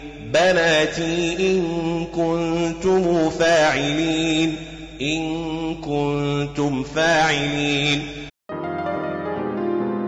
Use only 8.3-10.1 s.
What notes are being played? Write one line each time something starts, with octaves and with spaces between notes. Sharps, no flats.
F2 D#3 G3 D#5
F5
F5
D5
F2 D#3 G3 D#5
D#5
G#4
B2 G#3 C4 D#4 G4
F4
B2 G#3 C4 D#4